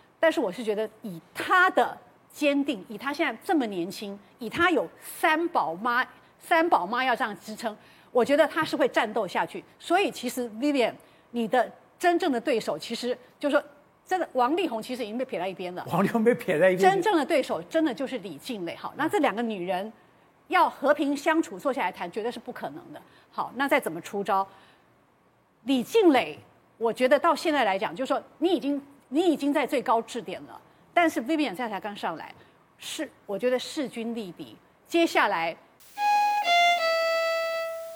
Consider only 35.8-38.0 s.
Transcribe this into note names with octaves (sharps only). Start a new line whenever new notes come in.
G#5
F5
E5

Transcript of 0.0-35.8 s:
但是我是觉得以他的坚定，以他现在这么年轻，以他有三宝妈，三宝妈要这样支撑，我觉得他是会战斗下去。所以其实 Vivian。你的真正的对手，其实就是说，真的王力宏其实已经被撇在一边了。王力宏被撇在一边。真正的对手，真的就是李静蕾。好，那这两个女人要和平相处，坐下来谈，绝对是不可能的。好，那再怎么出招？李静蕾我觉得到现在来讲，就是说你已经你已经在最高制点了，但是 Vivian 现在才刚上来，是我觉得势均力敌。接下来